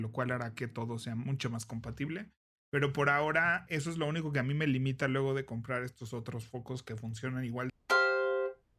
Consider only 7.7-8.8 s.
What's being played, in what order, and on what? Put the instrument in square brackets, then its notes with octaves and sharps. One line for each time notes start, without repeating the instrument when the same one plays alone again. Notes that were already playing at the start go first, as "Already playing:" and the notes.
[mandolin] G4 C5 F5